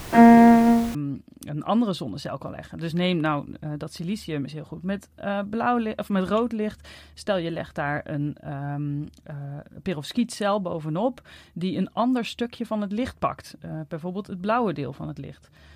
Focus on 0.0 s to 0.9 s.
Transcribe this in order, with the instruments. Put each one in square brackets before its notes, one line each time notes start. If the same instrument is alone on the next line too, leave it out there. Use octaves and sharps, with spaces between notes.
[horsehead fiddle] A#3